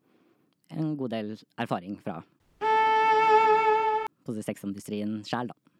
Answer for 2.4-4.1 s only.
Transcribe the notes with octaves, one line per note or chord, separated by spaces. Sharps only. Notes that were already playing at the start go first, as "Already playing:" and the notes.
A4